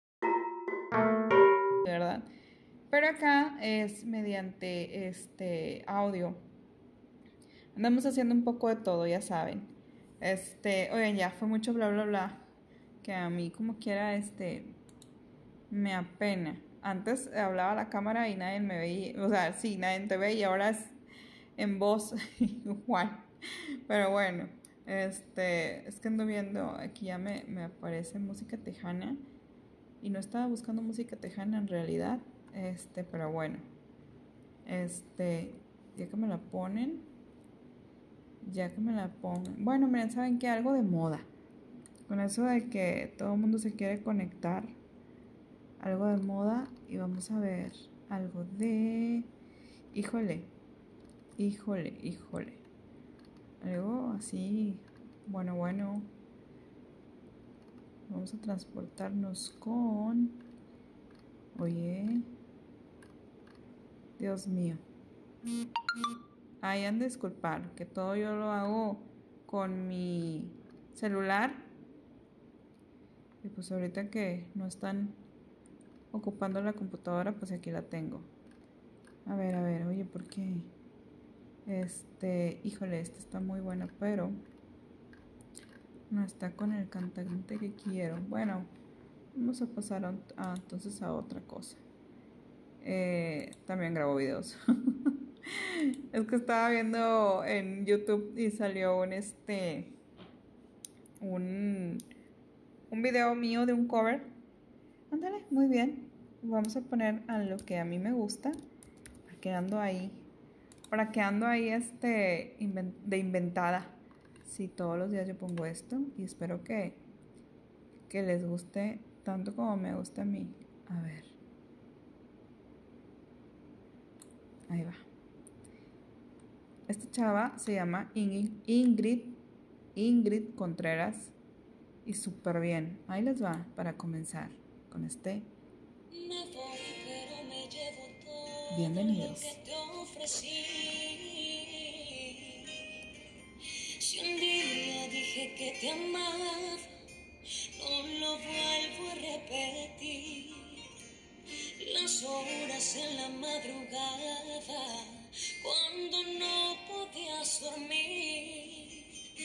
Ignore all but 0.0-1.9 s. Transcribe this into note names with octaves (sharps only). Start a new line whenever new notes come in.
F4 F#4 A#5
F#4
A3 A#3
G4 A#4 C#5 B5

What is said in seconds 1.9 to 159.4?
¿verdad? Pero acá es mediante este audio. Andamos haciendo un poco de todo, ya saben. Este, oigan, ya fue mucho bla bla bla. Que a mí como quiera, este, me apena antes hablaba a la cámara y nadie me veía, o sea, sí, nadie te ve y ahora es en voz igual. Pero bueno, este, es que ando viendo, aquí ya me, me aparece música tejana y no estaba buscando música tejana en realidad, este, pero bueno, este, ya que me la ponen, ya que me la pongan, bueno, miren, saben que algo de moda, con eso de que todo el mundo se quiere conectar algo de moda y vamos a ver algo de... Híjole, híjole, híjole. Algo así, bueno, bueno. Vamos a transportarnos con... Oye. Dios mío. Ahí han de disculpar que todo yo lo hago con mi celular. Y pues ahorita que no están ocupando la computadora, pues aquí la tengo. A ver, a ver, oye, ¿por qué? Este, híjole, esta está muy buena, pero no está con el cantante que quiero. Bueno, vamos a pasar entonces a otra cosa. Eh, también grabo videos. es que estaba viendo en YouTube y salió un este un un video mío de un cover Ándale, muy bien. Vamos a poner a lo que a mí me gusta. Para que ando ahí. Para que ando ahí este de inventada. si todos los días yo pongo esto y espero que, que les guste tanto como me gusta a mí. A ver. Ahí va. Esta chava se llama Ingrid, Ingrid Contreras y súper bien. Ahí les va para comenzar con este. Bienvenidos. Si un día dije que te amaba, no lo vuelvo a repetir. Las horas en la madrugada, cuando no podías dormir.